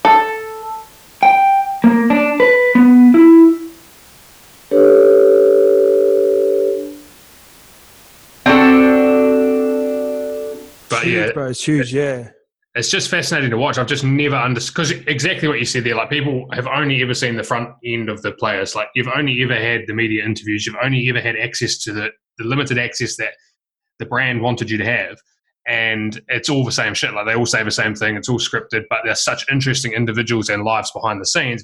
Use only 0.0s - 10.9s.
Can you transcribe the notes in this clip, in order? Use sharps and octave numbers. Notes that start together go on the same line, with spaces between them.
A4
G5
A#3
D4
B4
B3
E4
D4 G4 A4 B4 C#5
C4 D4 F#4 A4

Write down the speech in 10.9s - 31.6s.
But huge, yeah, bro, it's huge. Yeah, it's just fascinating to watch. I've just never understood because exactly what you said there. Like people have only ever seen the front end of the players. Like you've only ever had the media interviews. You've only ever had access to the the limited access that the brand wanted you to have. And it's all the same shit. Like they all say the same thing. It's all scripted, but they're such interesting individuals and lives behind the scenes.